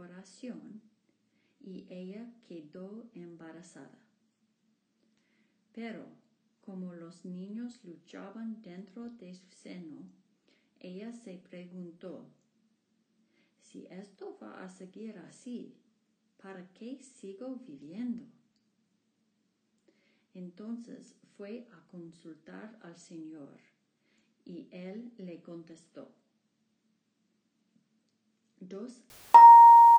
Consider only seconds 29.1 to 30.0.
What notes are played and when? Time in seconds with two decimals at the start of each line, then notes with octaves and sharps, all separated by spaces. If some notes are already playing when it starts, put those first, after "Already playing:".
29.34 A#5